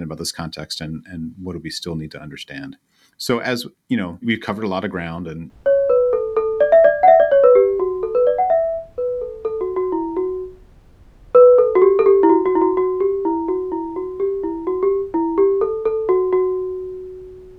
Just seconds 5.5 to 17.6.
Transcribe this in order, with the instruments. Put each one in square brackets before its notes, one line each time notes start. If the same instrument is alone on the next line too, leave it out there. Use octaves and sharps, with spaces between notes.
[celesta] C#5
B4
A4
A4
D5
E5
D5
F#5
E5
D5
C#5
B4
G4
F#4
A4
B4
D5
F#5
E5
B4
A4
A4
F#4
F#4
E4
F#4
B4
A4
F#4
G4
A4
G4
E4
F#4
F#4
E4
F#4
F#4
G4
E4
F#4
E4
F#4
G4
E4
F#4
G4
E4
G4
A4
A4
F#4
F#4